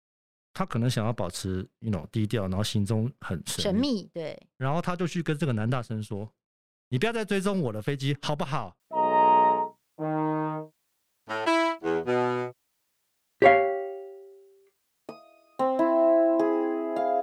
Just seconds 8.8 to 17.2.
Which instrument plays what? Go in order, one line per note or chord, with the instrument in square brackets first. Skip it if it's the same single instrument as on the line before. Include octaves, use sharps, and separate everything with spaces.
[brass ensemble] B1 G#3 A4 D#5 A#5
D#3
[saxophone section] A2
E4
E2
B2
[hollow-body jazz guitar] G4 C#5 F5
[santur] D#6
C4
E4
G#4
F5